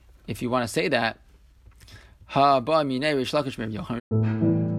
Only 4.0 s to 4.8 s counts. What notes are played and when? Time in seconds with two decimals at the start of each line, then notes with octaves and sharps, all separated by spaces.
4.11 A2 A4
4.41 E3 G3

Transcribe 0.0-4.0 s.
if you want to say that, Ha ba mine Rish Lakish Rabbi Yochanan.